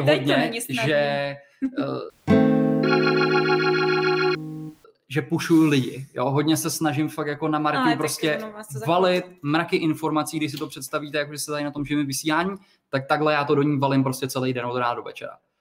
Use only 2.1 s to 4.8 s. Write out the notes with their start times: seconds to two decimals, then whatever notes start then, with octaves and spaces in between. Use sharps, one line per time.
2.27 D#3 A3 C4
2.83 F#4 G#5 F6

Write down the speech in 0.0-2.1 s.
hodně, že, uh,